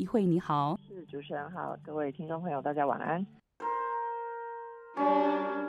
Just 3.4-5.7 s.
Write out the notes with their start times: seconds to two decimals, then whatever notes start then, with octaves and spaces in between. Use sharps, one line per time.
3.60 A#4 C5
4.97 G3 C#4 D4 F#4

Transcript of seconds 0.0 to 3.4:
一慧你好，是主持人好，各位听众朋友大家晚安。